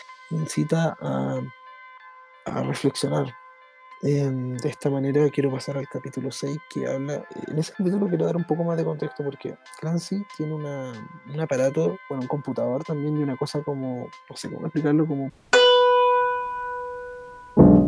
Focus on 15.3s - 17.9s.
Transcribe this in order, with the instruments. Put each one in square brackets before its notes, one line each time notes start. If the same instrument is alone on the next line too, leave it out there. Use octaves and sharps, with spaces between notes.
[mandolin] B4
[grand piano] B1 D3 G#3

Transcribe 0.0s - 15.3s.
incita a, a reflexionar. Em, de esta manera quiero pasar al capítulo 6 que habla, en ese capítulo quiero dar un poco más de contexto porque Clancy tiene una, un aparato, bueno, un computador también y una cosa como, no sé cómo explicarlo, como